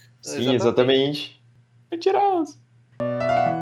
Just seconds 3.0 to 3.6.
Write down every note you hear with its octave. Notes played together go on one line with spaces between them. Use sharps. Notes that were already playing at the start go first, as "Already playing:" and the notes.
Already playing: B2 D5
E5
F5
F#5
E3